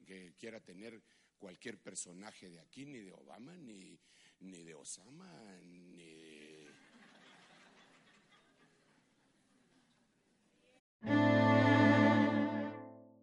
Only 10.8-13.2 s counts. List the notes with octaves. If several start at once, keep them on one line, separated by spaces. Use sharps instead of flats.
A2 A3 C4 D4